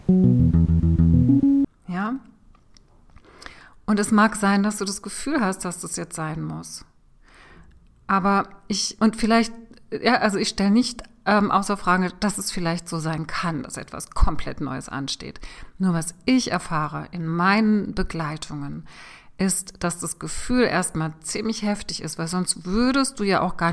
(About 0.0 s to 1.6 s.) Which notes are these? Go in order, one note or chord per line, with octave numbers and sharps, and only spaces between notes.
F#3
B2
E2
E2
E2
E2
E2
B2
C#4
C#4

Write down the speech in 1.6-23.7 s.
Ja? Und es mag sein, dass du das Gefühl hast, dass das jetzt sein muss. Aber ich, und vielleicht, ja, also ich stelle nicht ähm, außer Frage, dass es vielleicht so sein kann, dass etwas komplett Neues ansteht. Nur was ich erfahre in meinen Begleitungen, ist, dass das Gefühl erstmal ziemlich heftig ist, weil sonst würdest du ja auch gar